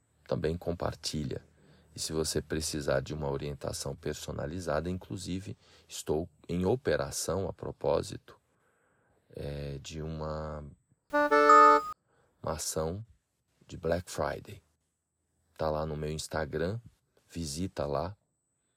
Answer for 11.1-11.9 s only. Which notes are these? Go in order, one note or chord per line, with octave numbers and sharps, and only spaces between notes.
D4
D4 A4
D#6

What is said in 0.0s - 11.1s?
também compartilha. E se você precisar de uma orientação personalizada, inclusive estou em operação a propósito é, de uma,